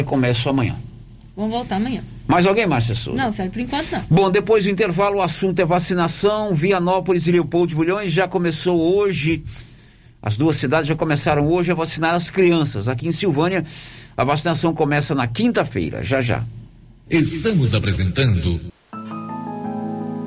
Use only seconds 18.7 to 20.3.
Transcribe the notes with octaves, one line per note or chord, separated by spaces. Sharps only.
A2 E6
E3 D#6
B3 A5
G#3 G#5
A2 G5
E3
B3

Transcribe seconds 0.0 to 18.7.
recomeçam amanhã. Vamos voltar amanhã. Mais alguém, Márcia Souza? Não, sério, por enquanto não. Bom, depois do intervalo, o assunto é vacinação. Vianópolis e Leopoldo de Bulhões já começou hoje. As duas cidades já começaram hoje a vacinar as crianças. Aqui em Silvânia, a vacinação começa na quinta-feira, já já. Estamos apresentando